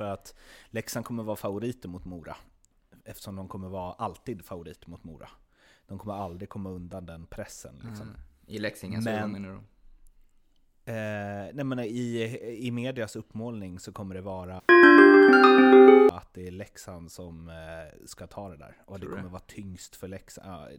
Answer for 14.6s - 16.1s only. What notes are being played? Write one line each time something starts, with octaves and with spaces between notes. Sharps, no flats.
F4 G#6
D4 G6
G4 G6
G4
G6
C4 F6
G4 D#6
C4
G4
G#4